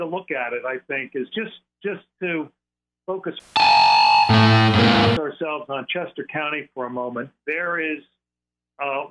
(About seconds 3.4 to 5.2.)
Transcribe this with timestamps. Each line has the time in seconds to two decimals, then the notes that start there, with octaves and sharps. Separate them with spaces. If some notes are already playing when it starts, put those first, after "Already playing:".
3.57 G#5 A5
4.30 A2 A3
4.75 G#2 A#3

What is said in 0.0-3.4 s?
to look at it, I think, is just just to focus